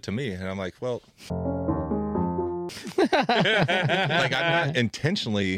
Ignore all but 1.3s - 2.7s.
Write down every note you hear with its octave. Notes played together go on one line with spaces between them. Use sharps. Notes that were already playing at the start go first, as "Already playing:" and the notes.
Already playing: F1
C#4
D#2
G#3
F2
F3